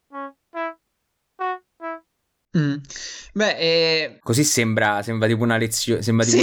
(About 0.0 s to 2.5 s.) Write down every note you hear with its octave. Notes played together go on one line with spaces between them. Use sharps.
C#4
E4
F#4
E4